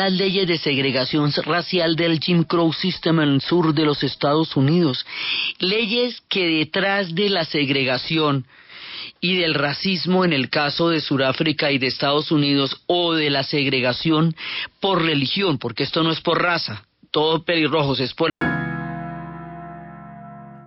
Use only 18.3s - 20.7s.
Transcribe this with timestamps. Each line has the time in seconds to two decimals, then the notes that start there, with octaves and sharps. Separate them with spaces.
18.41 C#2 E3 B3 F6 G#6 C#7